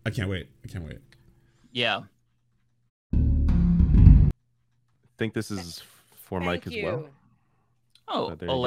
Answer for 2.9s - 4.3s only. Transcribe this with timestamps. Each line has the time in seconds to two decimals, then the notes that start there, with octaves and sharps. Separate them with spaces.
3.13 D1
3.48 F3
3.79 D3
3.94 G1 D3
4.06 F#2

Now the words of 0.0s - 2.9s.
I can't wait. I can't wait. Yeah.